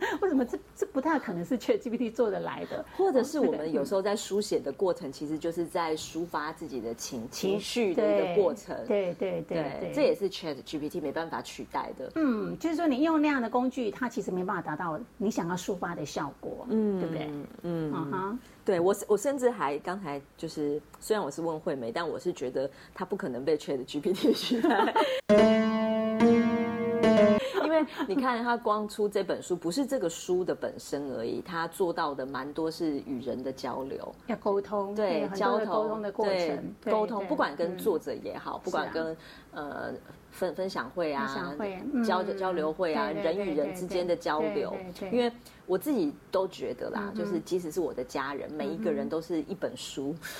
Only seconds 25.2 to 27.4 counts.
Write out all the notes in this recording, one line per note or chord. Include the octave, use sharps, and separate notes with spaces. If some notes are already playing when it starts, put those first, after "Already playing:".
G#3
A3
A#3
A3
G#3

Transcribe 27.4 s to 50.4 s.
因为你看她光出这本书，不是这个书的本身而已，她做到的蛮多是与人的交流，要沟通，对，交沟通的过程，沟通，不管跟作者也好，不管跟呃分分享会啊，分享会交嗯交流会啊，对对人与人之间的交流因为我自己都觉得啦，就是即使是我的家人，每一个人都是一本书，